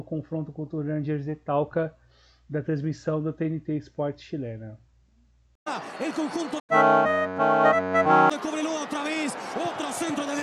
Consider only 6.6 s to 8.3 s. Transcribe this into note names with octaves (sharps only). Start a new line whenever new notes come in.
D#3 A3 C#4 E5
F#2 D#5
D#3 A3 C#4
D#5
F#2 E5
E5
D#3 F#3 C#4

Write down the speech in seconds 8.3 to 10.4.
de Cobreloa otra vez. Otro centro desde